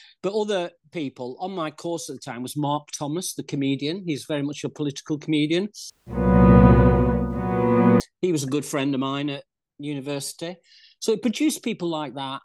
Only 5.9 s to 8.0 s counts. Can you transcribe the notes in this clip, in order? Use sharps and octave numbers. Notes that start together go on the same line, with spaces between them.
C2 A#2 F#3 B3
A#2 F#3 B3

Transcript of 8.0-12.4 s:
He was a good friend of mine at university. So it produced people like that.